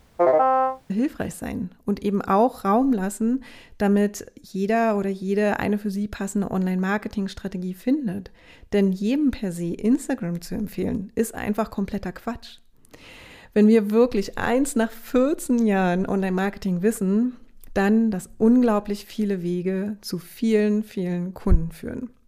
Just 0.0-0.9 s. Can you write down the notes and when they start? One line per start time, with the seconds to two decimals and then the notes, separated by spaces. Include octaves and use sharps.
0.19 F3
0.26 C3
0.33 D#3
0.39 C4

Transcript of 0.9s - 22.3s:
hilfreich sein und eben auch Raum lassen, damit jeder oder jede eine für sie passende Online-Marketing-Strategie findet. Denn jedem per se Instagram zu empfehlen, ist einfach kompletter Quatsch. Wenn wir wirklich eins nach 14 Jahren Online-Marketing wissen, dann, dass unglaublich viele Wege zu vielen, vielen Kunden führen.